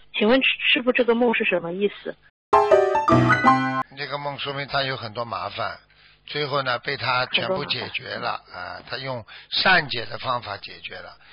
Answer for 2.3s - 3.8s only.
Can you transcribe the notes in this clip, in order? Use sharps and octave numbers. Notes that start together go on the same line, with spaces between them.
G#4 E5 G5 A5 C6
F#4 G4 D5 D#5
A5
B1 B2 E4 D6
D#6 F#6 B6
C3 G5 C6